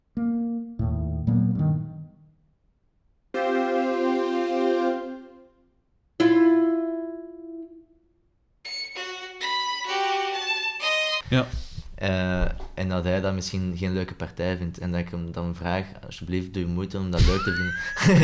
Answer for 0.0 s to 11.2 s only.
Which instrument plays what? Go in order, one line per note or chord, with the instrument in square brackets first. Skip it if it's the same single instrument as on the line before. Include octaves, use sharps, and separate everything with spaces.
[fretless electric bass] A#3
D#2 A2
A#2 F#3 A#3 B3
G2 D#3
[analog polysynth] C4 F4 G4 C5
[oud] E4 F4
[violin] C#7
F#4
B5 B6
F#4 G4
A5
D#5 C6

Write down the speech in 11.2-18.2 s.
Ja. Eh, en dat hij dat misschien geen leuke partij vindt. En dat ik hem dan vraag, alsjeblieft, doe je moeite om dat leuk te vinden.